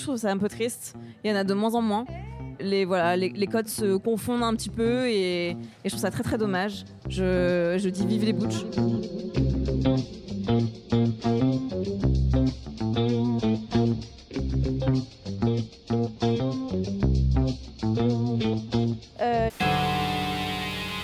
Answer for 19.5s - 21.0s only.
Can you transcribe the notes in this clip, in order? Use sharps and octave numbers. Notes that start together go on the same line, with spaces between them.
B1 G2 D3 G#3 C5 F#5 G#5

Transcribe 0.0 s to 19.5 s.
trouve ça un peu triste. Il y en a de moins en moins. Les, voilà, les, codes se confondent un petit peu et, et je trouve ça très très dommage. Je, je dis vive les butch. Euh,